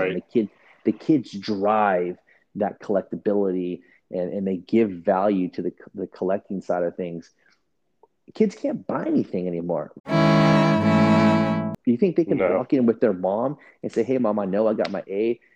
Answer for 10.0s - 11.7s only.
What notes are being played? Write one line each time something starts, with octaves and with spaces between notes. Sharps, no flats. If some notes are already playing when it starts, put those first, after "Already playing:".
D#3 G#3 C#4 E4
G#2 E3 A3 C#4 E4